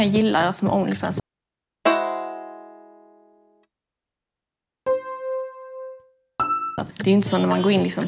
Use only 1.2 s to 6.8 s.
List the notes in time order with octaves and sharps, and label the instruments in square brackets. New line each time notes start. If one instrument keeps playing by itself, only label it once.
[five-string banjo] G#3 E4 F#4 C5 F#5
[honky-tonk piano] C5
E6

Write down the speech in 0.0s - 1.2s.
gillar alltså med Onlyfans.